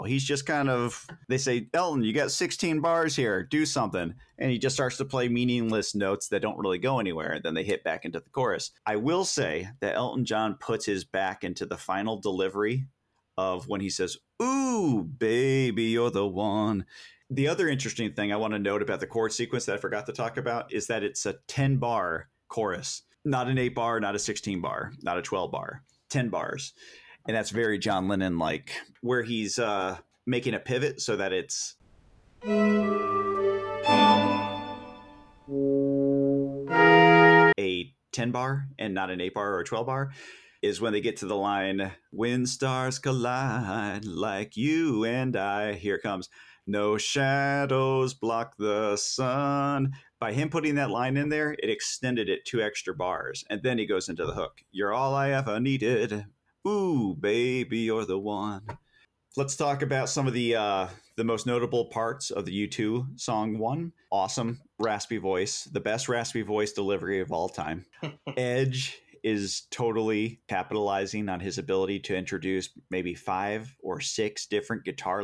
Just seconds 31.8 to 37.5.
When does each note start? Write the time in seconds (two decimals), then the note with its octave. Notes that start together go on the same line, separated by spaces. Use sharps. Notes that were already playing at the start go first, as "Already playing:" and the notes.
32.44 G#3 B4 E5
32.80 G#2 G4
33.36 A4 D5
33.84 G#2 A3 B3 D4 A5
35.49 C#3
36.70 E3 G#4 A#4 F5